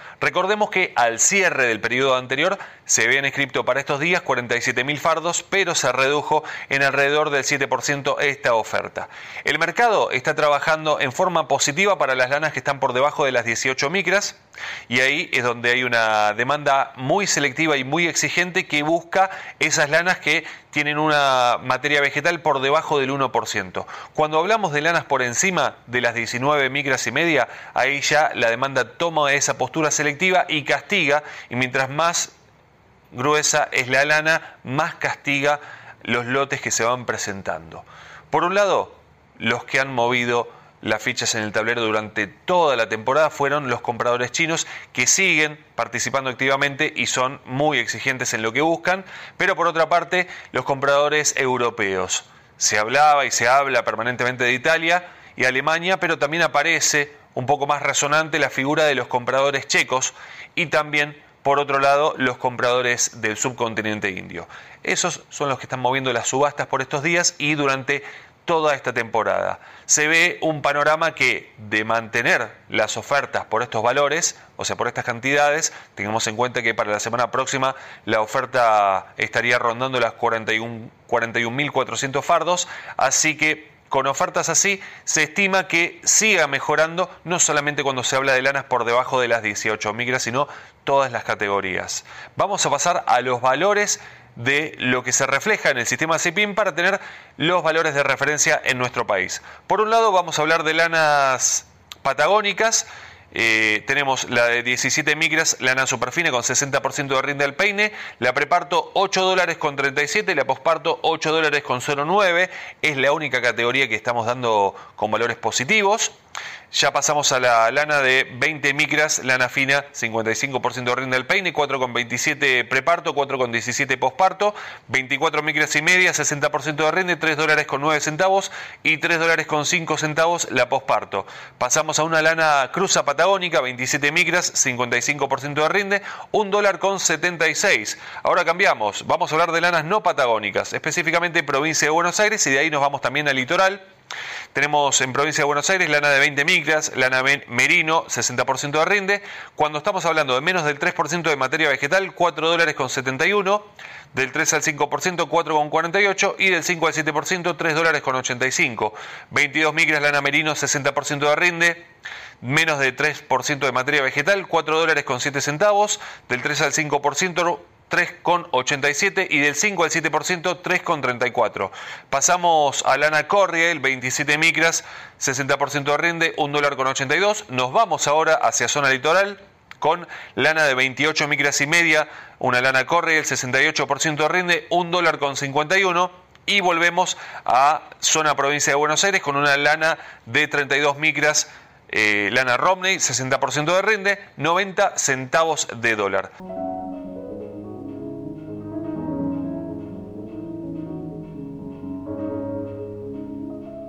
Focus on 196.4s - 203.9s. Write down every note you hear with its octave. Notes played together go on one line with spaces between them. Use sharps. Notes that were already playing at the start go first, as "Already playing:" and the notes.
Already playing: F#3
E5
F#2 F#5
F#5
F#2 E5
D#5
F#3 C#5
B4
G#2 A4
G#4
G#2 D#4
F#4
C#2 E4
D#4
E4
C#3
D#3
G#2
D#4
D#3 E4
D#4
E2 D#4
C#4
F#2 D#4
F#2 E4
G#2
F#3
A2 D#4
E4
D#4
E3
E2 C#4
D#4
D#3 F#4
D#4
G#3
C#3
F#2
F#2
G#2 C#4
D#4
G#2 C#4
G#2
G#3
C#2
D#4
C#2 D#4
E4
C#2 D#5
E5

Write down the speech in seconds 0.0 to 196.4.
Recordemos que al cierre del periodo anterior se habían escrito para estos días 47.000 fardos, pero se redujo en alrededor del 7% esta oferta. El mercado está trabajando en forma positiva para las lanas que están por debajo de las 18 micras, y ahí es donde hay una demanda muy selectiva y muy exigente que busca esas lanas que tienen una materia vegetal por debajo del 1%. Cuando hablamos de lanas por encima de las 19 micras y media, ahí ya la demanda toma esa postura selectiva y castiga, y mientras más gruesa es la lana, más castiga los lotes que se van presentando. Por un lado, los que han movido las fichas en el tablero durante toda la temporada fueron los compradores chinos que siguen participando activamente y son muy exigentes en lo que buscan, pero por otra parte los compradores europeos. Se hablaba y se habla permanentemente de Italia y Alemania, pero también aparece un poco más resonante la figura de los compradores checos y también por otro lado, los compradores del subcontinente indio. Esos son los que están moviendo las subastas por estos días y durante toda esta temporada. Se ve un panorama que de mantener las ofertas por estos valores, o sea, por estas cantidades, tengamos en cuenta que para la semana próxima la oferta estaría rondando las 41.400 41, fardos, así que con ofertas así se estima que siga mejorando, no solamente cuando se habla de lanas por debajo de las 18 micras, sino todas las categorías. Vamos a pasar a los valores de lo que se refleja en el sistema CIPIM para tener los valores de referencia en nuestro país. Por un lado vamos a hablar de lanas patagónicas, eh, tenemos la de 17 micras, lana superfina con 60% de rinde al peine, la preparto 8 dólares con 37, la posparto 8 dólares con 0,9, es la única categoría que estamos dando con valores positivos. Ya pasamos a la lana de 20 micras, lana fina, 55% de rinde del peine, 4,27 preparto, 4,17 posparto, 24 micras y media, 60% de rinde, 3 dólares con 9 centavos y 3 dólares con 5 centavos la posparto. Pasamos a una lana cruza patagónica, 27 micras, 55% de rinde, 1 dólar con 76. Ahora cambiamos, vamos a hablar de lanas no patagónicas, específicamente provincia de Buenos Aires y de ahí nos vamos también al litoral. Tenemos en provincia de Buenos Aires lana de 20 micras, lana merino, 60% de rinde. Cuando estamos hablando de menos del 3% de materia vegetal, 4 dólares con 71. Del 3 al 5%, 4 con 48. Y del 5 al 7%, 3 dólares con 85. 22 micras lana merino, 60% de rinde menos de 3% de materia vegetal, 4 dólares con 7 centavos, del 3 al 5%, 3,87 y del 5 al 7% 3,34. Pasamos a lana Corriel, 27 micras, 60% de rinde, 1 dólar con 82. Nos vamos ahora hacia zona litoral con lana de 28 micras y media, una lana Corriel, 68% de rinde, 1 dólar con 51. Y volvemos a zona provincia de Buenos Aires con una lana de 32 micras, eh, lana Romney, 60% de rinde, 90 centavos de dólar.